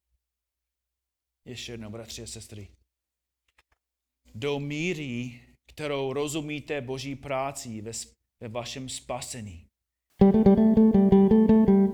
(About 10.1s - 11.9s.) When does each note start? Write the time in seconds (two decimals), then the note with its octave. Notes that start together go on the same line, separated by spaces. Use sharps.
10.21 G3
10.34 A3
10.46 G3
10.57 A3
10.77 A3
10.94 G3
11.12 G3
11.31 A3
11.49 A3
11.68 G3